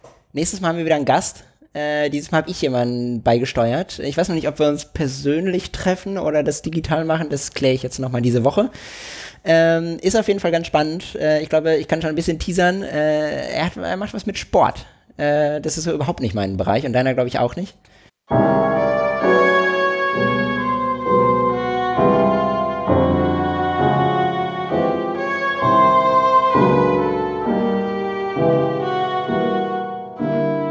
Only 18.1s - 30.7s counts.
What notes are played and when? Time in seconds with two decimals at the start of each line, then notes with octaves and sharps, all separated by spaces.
18.30 C2 C3 D#3 G#3 C#5
18.76 D5
19.22 F#3 A3 C#4 F#4 B4 C#5
19.67 C#5
20.13 C#2 B2 G3
20.59 C5
21.04 C#2 B2 F#3 B3 C5
21.51 F#4
21.96 C#2 C3 E3 G3 F4
22.87 F2 D3 G3 C4 F#4
23.79 C#3 F3 G#3
24.70 E3 G#3 C4 F4 G4
25.16 C#5
25.61 C2 C3 D#3 C5
26.53 C#2 C#3 F#3 A#3 D4 B4
27.00 A4
27.45 G3 A#3 D#4 G4
28.36 C#3 E3 G#3
28.82 F#4
29.28 E3 G3 A#3 F#4
30.19 D3 G3 A#3 E4